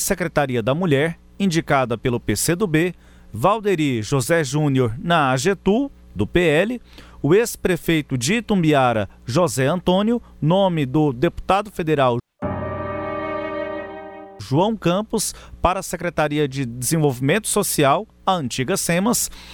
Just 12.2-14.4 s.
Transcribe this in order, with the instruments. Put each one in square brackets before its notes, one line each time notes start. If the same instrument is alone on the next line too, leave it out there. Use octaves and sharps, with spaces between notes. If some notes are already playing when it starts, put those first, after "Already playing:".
[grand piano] A1 F#2 C3 [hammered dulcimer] G3 [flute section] D#4 [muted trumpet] D5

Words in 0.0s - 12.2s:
Secretaria da Mulher, indicada pelo PCdoB, Valderi José Júnior, na AGETU, do PL, o ex-prefeito de Itumbiara, José Antônio, nome do deputado federal